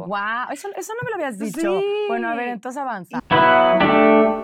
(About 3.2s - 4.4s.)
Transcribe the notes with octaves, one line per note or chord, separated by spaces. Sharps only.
F#3 B3 E4 B4
A3 D4 G4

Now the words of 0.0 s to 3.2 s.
Wow, eso, eso no me lo habías dicho. Sí. Bueno, a ver, entonces avanza.